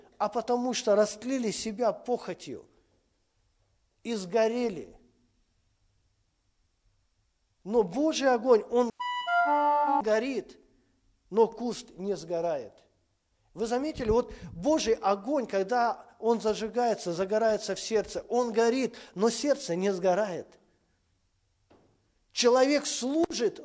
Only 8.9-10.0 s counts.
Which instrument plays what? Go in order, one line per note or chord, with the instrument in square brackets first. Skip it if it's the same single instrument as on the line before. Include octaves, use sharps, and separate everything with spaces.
[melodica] B5
F5
D4
C#4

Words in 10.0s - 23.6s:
горит но куст не сгорает. Вы заметили, вот Божий огонь, когда он зажигается, загорается в сердце, он горит, но сердце не сгорает. Человек служит,